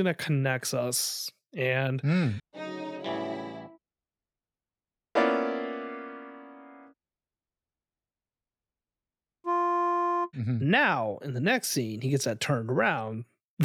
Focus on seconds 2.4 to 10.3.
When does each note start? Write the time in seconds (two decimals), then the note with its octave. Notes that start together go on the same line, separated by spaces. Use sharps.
2.56 D2 C#3 F#3 D#4
3.04 A1 E3 G3 E4
5.15 A#3 B3 C#4 E4 F4 D5
9.46 F4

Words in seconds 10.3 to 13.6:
mhm. now in the next scene, he gets that turned around.